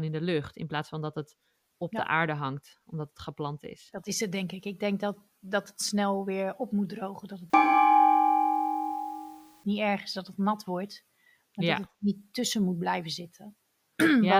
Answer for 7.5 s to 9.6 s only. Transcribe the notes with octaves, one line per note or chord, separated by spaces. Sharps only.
D#4 G5 G#5 C6 D6 D7